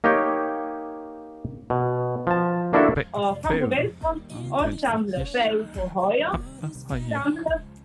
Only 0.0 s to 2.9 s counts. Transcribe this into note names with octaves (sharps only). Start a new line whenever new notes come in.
A#3 D#4 G4 C#5 G5
B2
F3 A5
A#3 D4 E4 F#4 A4 E5